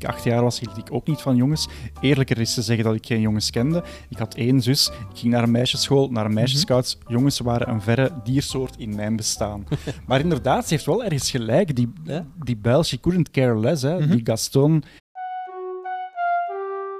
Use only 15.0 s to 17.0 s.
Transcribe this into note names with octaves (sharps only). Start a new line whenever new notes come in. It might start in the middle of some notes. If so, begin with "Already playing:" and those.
F#5
F#4
F#5
F5
G4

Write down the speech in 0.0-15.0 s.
acht jaar was, hield ik ook niet van jongens. Eerlijker is te zeggen dat ik geen jongens kende. Ik had één zus, ik ging naar een meisjesschool, naar een meisjesscouts. Jongens waren een verre diersoort in mijn bestaan. maar inderdaad, ze heeft wel ergens gelijk. Die, die Belle, she couldn't care less. Hè. Die Gaston